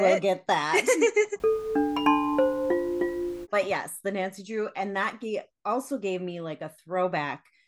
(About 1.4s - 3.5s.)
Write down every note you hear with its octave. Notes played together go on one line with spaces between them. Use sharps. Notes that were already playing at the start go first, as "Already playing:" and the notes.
A4
D4
B5
D4 A5 C6
C5
F4
F4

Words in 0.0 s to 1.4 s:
We'll get that.